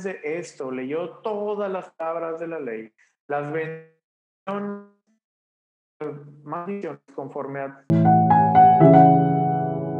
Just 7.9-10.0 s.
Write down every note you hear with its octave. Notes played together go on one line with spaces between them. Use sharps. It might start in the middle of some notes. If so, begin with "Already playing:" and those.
Already playing: A2 E3
F#5
G#5
F#5
C#3 E3 E5
F#5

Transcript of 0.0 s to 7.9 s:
de esto, leyó todas las palabras de la ley, las bendiciones, maldiciones conforme a